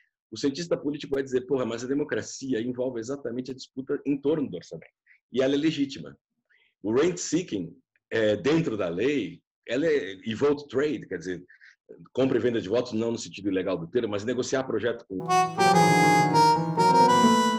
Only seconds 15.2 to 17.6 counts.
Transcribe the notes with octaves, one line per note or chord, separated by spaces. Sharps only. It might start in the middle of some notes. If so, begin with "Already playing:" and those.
Already playing: E3 F#3
F#4
F#3 G4
F3
E3 G#4
D#3
D3
D#3
D3
D#3 A#4
E3
F#3 A#4
C4
A#4
B3
A#3 B4
A3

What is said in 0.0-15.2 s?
O cientista político vai dizer, porra, mas a democracia envolve exatamente a disputa em torno do orçamento. E ela é legítima. O rent seeking, é, dentro da lei, ela é, e vote trade, quer dizer, compra e venda de votos, não no sentido ilegal do termo, mas negociar projeto com